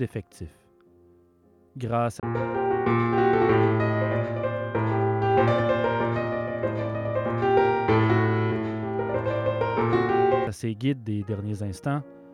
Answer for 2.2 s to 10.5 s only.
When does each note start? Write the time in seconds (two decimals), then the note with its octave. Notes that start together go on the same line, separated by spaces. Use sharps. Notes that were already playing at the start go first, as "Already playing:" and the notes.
2.23 A#2
2.35 A#4
2.39 C5
2.54 G4
2.71 F#4
2.86 A#2
3.12 G4
3.18 F#4
3.33 A4
3.42 F#4
3.49 A2 G4
3.80 D#5
4.01 C5
4.11 A#2 D5
4.36 D5
4.43 C5
4.75 A2 A#4
4.90 G4
5.22 G4
5.37 A#2 C5
5.48 D5
5.58 D5
5.69 C5
5.84 A#4
6.00 A#2 D5
6.16 D#5
6.32 D5
6.48 D5
6.63 A2 C5
6.79 D5
6.95 D#5
7.05 D5
7.15 C5
7.26 A#2
7.42 G4
7.57 A#4
7.88 A2 A4
7.99 A4
8.10 F#4
8.51 A2
8.83 G4
8.99 A#4
9.09 D5
9.14 A2 C5
9.26 C5
9.30 D5
9.46 C5
9.61 A#4
9.77 A#2 A4
9.93 F#4
10.09 G4
10.32 C5